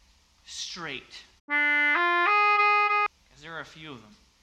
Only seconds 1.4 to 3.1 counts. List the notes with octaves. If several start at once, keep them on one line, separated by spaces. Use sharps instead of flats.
D4
F4
G#4
G#4
G#4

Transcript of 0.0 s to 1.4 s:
straight,